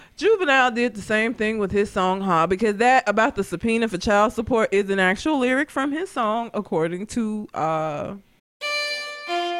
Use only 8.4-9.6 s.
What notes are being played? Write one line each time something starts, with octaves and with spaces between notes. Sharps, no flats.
D5
F4